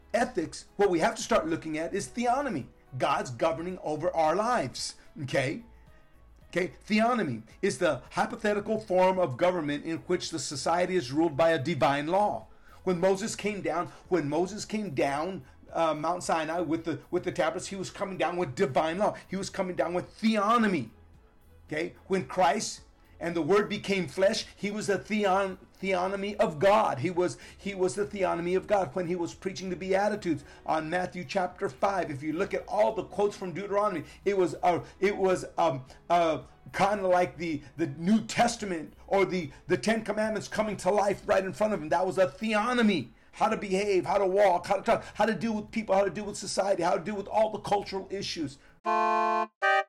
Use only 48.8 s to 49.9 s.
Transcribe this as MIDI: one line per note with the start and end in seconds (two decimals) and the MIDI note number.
48.86 49.43 57
48.86 49.43 65
49.63 49.80 67
49.63 49.80 74
49.63 49.80 75
49.63 49.80 79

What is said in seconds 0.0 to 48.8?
ethics, what we have to start looking at is theonomy. God's governing over our lives. Okay? Okay, theonomy is the hypothetical form of government in which the society is ruled by a divine law. When Moses came down, when Moses came down uh, Mount Sinai with the with the tablets, he was coming down with divine law. He was coming down with theonomy. Okay, when Christ and the word became flesh he was a theon, theonomy of god. He was he was the theonomy of god when he was preaching the beatitudes. On matthew chapter 5 if you look at all the quotes from deuteronomy it was uh, it was um, uh, kind of like the the new testament or the the 10 commandments coming to life right in front of him. That was a theonomy. How to behave, how to walk, how to talk, how to deal with people, how to deal with society, how to deal with all the cultural issues.